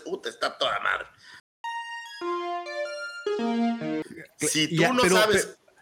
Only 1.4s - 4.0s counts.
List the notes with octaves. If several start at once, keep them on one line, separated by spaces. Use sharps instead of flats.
A#5
G#6
F4
D5
F6
G#4
A#3
D#3